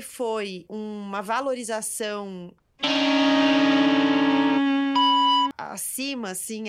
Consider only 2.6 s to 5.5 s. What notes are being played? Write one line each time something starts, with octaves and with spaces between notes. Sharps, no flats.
D3 C#4 D#4
B5